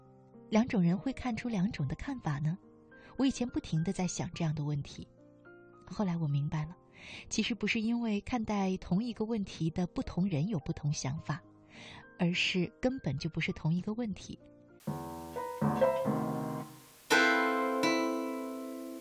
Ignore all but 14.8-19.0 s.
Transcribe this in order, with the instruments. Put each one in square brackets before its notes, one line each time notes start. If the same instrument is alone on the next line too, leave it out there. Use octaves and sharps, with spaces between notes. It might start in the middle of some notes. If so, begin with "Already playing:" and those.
[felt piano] E2
B4 A#5 B5
A1 E2
C5 E5 A#5 B5
A1 D2 C3 D#3
[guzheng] C4 E4 F4 A4 B4 C5
E4